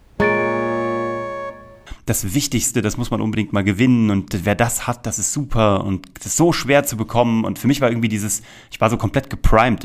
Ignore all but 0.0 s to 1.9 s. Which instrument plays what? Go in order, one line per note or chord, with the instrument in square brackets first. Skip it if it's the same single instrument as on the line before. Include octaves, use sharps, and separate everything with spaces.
[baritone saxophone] A#2 [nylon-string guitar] G#3 [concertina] C#5 [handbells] A#5 A6 D7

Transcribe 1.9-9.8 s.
das Wichtigste, das muss man unbedingt mal gewinnen und wer das hat, das ist super und das ist so schwer zu bekommen. Und für mich war irgendwie dieses, ich war so komplett geprimed.